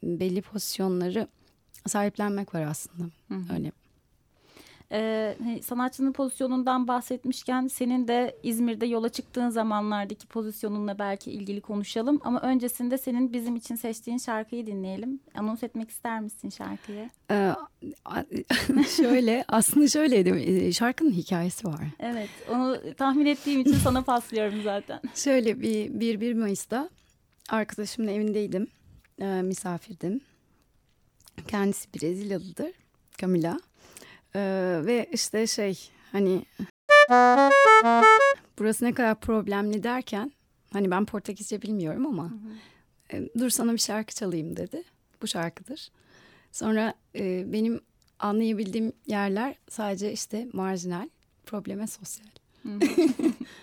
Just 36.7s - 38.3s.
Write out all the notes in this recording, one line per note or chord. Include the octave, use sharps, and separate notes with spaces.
D5
B3
C#4
C#5
A4
A#3
A4
C#5